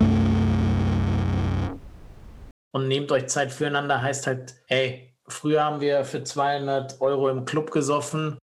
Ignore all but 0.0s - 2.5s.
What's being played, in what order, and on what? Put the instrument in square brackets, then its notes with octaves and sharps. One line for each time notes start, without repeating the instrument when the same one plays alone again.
[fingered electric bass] C2 F#2 A3